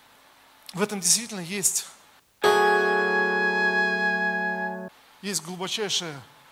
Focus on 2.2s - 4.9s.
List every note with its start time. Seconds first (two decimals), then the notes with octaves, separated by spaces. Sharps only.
2.44 F#3 A3 F#4 G#4 G#5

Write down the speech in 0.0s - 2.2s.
в этом действительно есть,